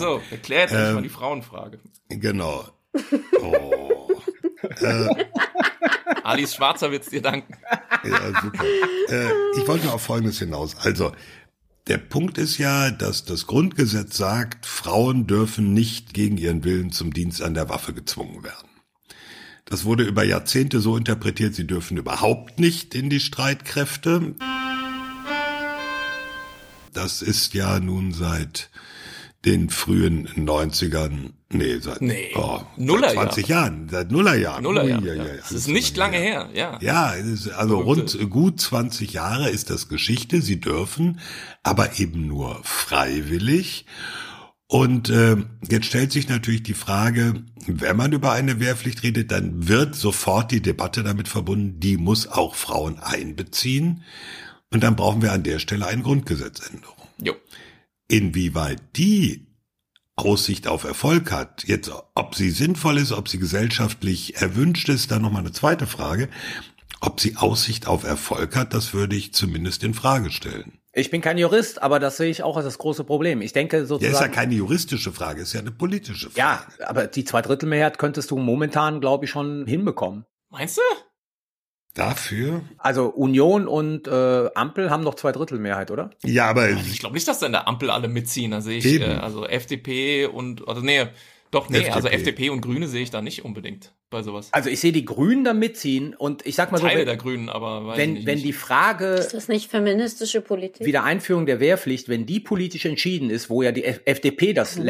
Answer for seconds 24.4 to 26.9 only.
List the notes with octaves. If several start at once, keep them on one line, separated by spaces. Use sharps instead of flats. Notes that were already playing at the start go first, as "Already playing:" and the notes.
Already playing: C4
D4
C5